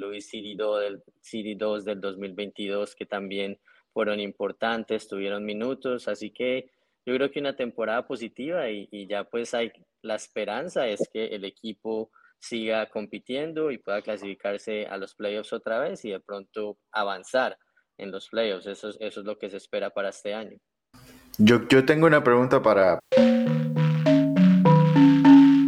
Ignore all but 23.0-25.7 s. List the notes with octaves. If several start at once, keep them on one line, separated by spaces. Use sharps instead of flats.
C5
A#3 C#5
D#3
D#3
C#4 D#5
F#3
D#3
C#4
C#4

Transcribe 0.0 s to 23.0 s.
Louis City 2 del, City 2 del 2022 que también fueron importantes, tuvieron minutos, así que yo creo que una temporada positiva y, ya pues hay la esperanza es que el equipo siga compitiendo y pueda clasificarse a los playoffs otra vez y de pronto avanzar en los playoffs. Eso, eso es lo que se espera para este año. Yo, yo tengo una pregunta para,